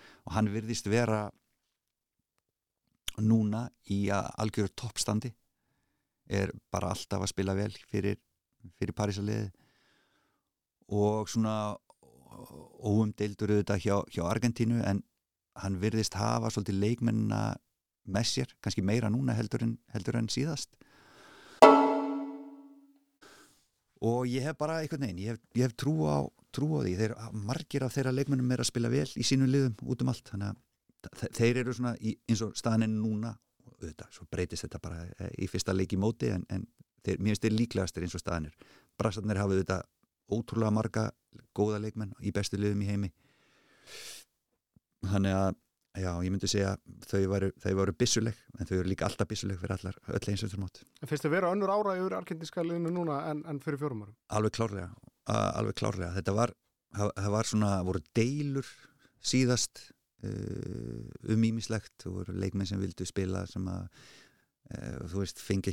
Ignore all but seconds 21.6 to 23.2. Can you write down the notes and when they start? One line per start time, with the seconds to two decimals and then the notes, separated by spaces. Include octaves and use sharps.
21.62 C#4 D4 A4